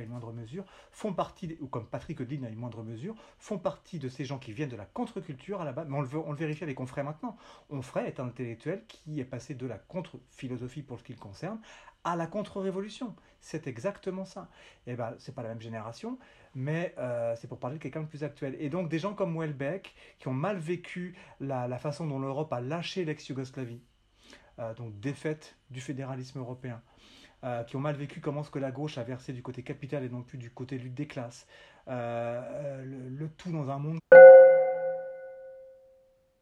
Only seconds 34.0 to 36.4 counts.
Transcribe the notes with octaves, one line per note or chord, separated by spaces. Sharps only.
C5 F#5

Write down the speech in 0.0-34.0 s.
une moindre mesure, font partie, ou comme Patrick Odin à une moindre mesure, font partie de ces gens qui viennent de la contre-culture à la base. Mais on le, on le vérifie avec Onfray maintenant. Onfray est un intellectuel qui est passé de la contre-philosophie pour ce qui le concerne à la contre-révolution. C'est exactement ça. Et eh ben, c'est pas la même génération, mais euh, c'est pour parler de quelqu'un de plus actuel. Et donc des gens comme Welbeck, qui ont mal vécu la, façon dont l'Europe a lâché l'ex-Yougoslavie, euh, donc défaite du fédéralisme européen, euh, qui ont mal vécu comment ce que la gauche a versé du côté capital et non plus du côté lutte des classes, euh, le, tout dans un monde